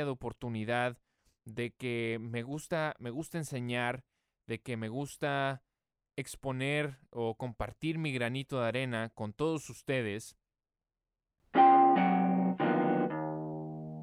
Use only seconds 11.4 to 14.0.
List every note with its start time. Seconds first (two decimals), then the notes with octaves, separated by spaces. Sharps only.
11.55 E2 C#4 F4 G5 C6
11.95 C2 F#3 C4 F#5 G5
12.60 D3 D#3 F3 F#3 A#3 B3
13.10 D#2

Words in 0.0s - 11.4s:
de oportunidad, de que me gusta, me gusta enseñar, de que me gusta exponer o compartir mi granito de arena con todos ustedes,